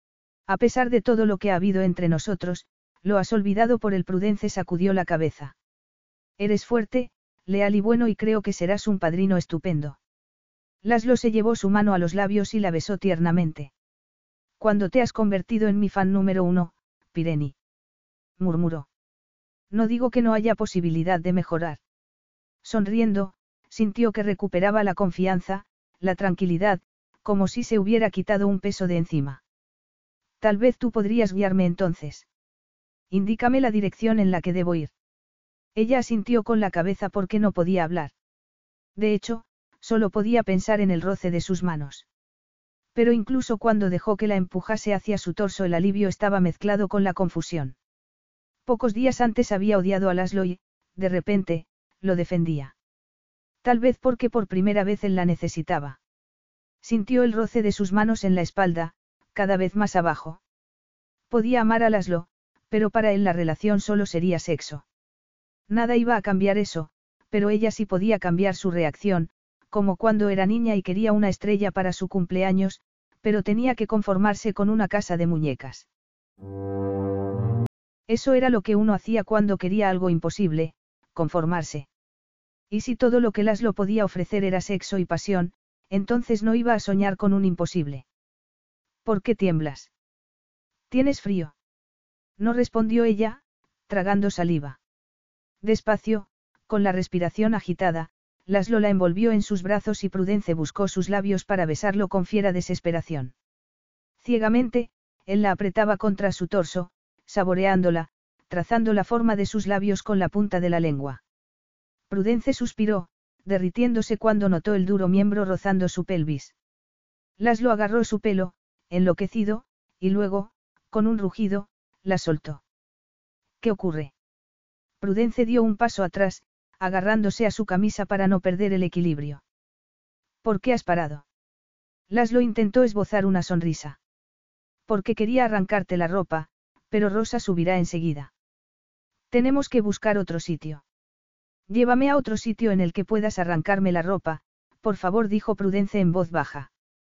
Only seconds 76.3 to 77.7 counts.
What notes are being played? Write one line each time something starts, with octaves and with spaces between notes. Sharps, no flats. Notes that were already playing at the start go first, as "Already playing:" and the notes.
G2
A#2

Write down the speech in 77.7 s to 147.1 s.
Eso era lo que uno hacía cuando quería algo imposible, conformarse. Y si todo lo que Laszlo podía ofrecer era sexo y pasión, entonces no iba a soñar con un imposible. ¿Por qué tiemblas? ¿Tienes frío? No respondió ella, tragando saliva. Despacio, con la respiración agitada, Laszlo la envolvió en sus brazos y Prudence buscó sus labios para besarlo con fiera desesperación. Ciegamente, él la apretaba contra su torso, saboreándola, trazando la forma de sus labios con la punta de la lengua. Prudence suspiró, derritiéndose cuando notó el duro miembro rozando su pelvis. Laszlo agarró su pelo, enloquecido, y luego, con un rugido, la soltó. ¿Qué ocurre? Prudence dio un paso atrás, agarrándose a su camisa para no perder el equilibrio. ¿Por qué has parado? Laszlo intentó esbozar una sonrisa. Porque quería arrancarte la ropa, pero Rosa subirá enseguida. Tenemos que buscar otro sitio. Llévame a otro sitio en el que puedas arrancarme la ropa, por favor, dijo Prudence en voz baja.